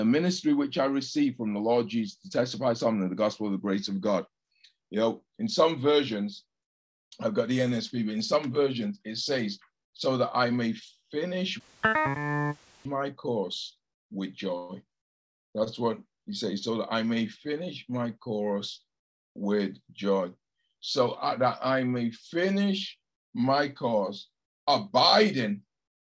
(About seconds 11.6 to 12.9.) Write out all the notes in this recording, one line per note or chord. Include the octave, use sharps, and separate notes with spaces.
A3
D#4
C#3
D3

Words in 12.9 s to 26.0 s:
my course with joy. That's what he says, so that I may finish my course with joy. So uh, that I may finish my course abiding